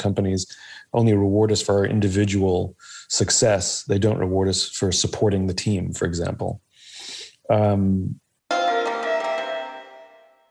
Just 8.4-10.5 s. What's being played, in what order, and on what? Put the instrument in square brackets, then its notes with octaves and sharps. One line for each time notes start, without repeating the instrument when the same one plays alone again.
[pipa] C4 F4
[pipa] D3 [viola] A#4
[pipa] G3 A#3
[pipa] D3 [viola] E5
[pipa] G3 A#3
C3